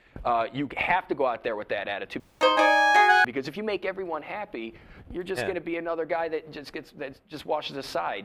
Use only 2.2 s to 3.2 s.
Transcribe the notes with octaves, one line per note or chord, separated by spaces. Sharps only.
D#4 C5
D#4 D5 G#5
F#4 G#4
F#5 G#5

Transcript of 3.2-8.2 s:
Because if you make everyone happy, you're just Yeah. going to be another guy that just gets that just washes aside.